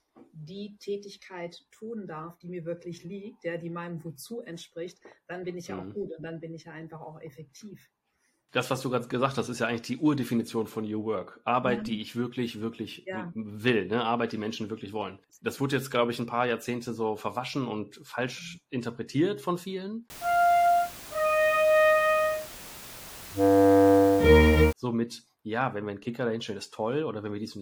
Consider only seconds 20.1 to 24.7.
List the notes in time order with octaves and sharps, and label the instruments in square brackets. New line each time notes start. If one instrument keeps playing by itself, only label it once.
[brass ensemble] F5
D#5
[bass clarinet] G2
[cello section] D#2 A#4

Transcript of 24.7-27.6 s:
So mit, ja, wenn wir einen Kicker dahinstellen, ist toll, oder wenn wir dies und